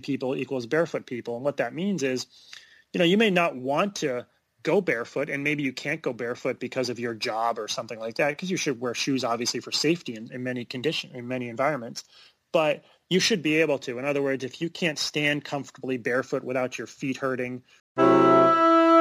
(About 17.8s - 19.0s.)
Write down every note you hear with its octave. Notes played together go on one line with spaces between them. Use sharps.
C3 F#3 A3 E4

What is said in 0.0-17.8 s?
People Equals Barefoot People," and what that means is, you know, you may not want to go barefoot, and maybe you can't go barefoot because of your job or something like that, because you should wear shoes obviously for safety in, in many condition in many environments. But you should be able to. In other words, if you can't stand comfortably barefoot without your feet hurting